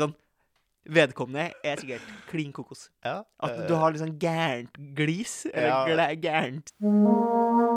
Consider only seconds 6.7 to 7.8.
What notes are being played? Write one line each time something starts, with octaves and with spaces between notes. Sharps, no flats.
G#3
A#3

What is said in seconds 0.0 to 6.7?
sånn Vedkommende er sikkert klin kokos. ja. At eh, du har litt sånn gærent glis, eller Ja. gærent